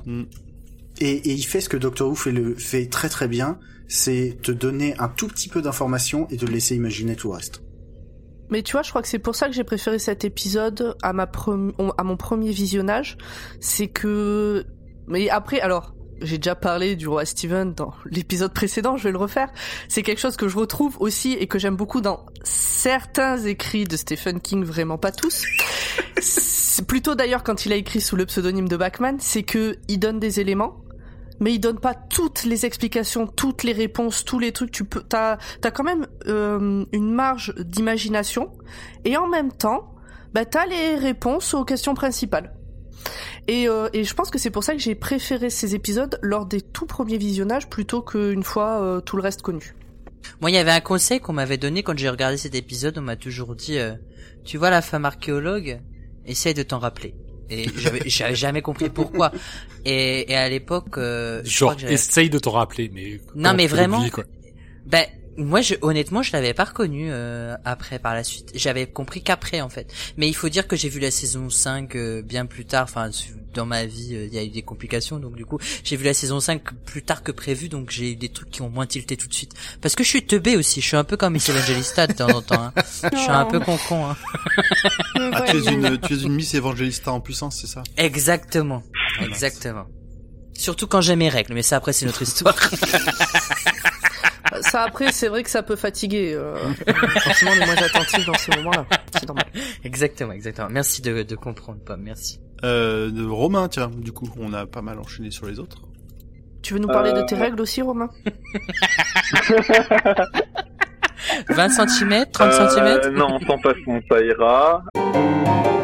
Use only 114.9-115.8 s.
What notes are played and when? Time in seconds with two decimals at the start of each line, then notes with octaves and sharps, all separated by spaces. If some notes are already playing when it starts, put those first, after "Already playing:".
114.95 G3 B3 G4 A#4
115.13 G2 D3 D#3 C5
115.46 G#2 C#3 F3 F#3
115.64 F4 G4 G#4 D5